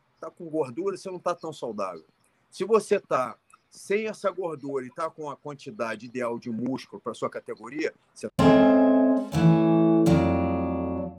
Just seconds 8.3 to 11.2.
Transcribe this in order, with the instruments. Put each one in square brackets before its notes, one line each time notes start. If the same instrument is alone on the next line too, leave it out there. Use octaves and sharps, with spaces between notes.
[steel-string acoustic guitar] G#3 C4 C#4 A4 C5 E5
E3 A3 C#4
F2 F#3 D4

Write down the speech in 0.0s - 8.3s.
tá com gordura, você não tá tão saudável. Se você tá sem essa gordura e tá com a quantidade ideal de músculo para sua categoria, você